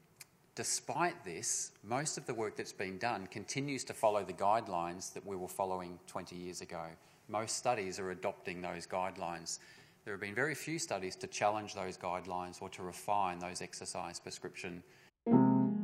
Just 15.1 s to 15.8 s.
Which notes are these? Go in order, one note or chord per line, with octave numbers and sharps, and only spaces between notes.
A#3
C3 F3 G#3